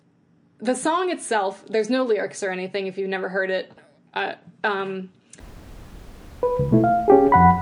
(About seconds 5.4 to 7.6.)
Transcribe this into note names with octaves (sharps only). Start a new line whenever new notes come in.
B4
C#2
B2 A3 E4
F5
C#4 G4 G#4
F2 F#5 B5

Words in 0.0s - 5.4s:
the song itself, there's no lyrics or anything. If you've never heard it, uh, um,